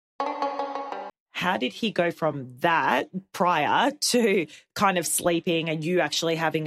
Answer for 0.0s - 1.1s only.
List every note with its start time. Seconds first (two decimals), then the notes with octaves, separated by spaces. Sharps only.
0.20 C#4
0.26 D4
0.42 C#4
0.59 C#4
0.75 C#4
0.92 G3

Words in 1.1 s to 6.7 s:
how did he go from that prior to kind of sleeping and you actually having